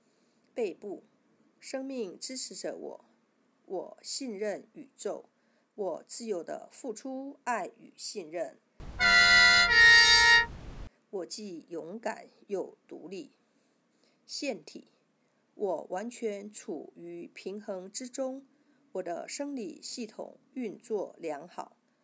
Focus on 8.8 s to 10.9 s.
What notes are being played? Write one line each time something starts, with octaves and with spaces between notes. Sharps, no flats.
G3 B4 F5 B5
A4 A#4 A#5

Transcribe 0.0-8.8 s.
背部，生命支持着我。我信任宇宙。我自由地付出爱与信任。